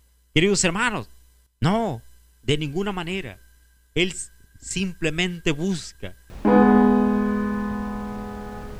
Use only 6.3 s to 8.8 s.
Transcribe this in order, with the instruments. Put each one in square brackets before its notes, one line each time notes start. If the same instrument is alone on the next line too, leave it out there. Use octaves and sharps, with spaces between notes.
[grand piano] G#3 B3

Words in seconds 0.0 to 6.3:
Queridos hermanos, no, de ninguna manera. Él simplemente busca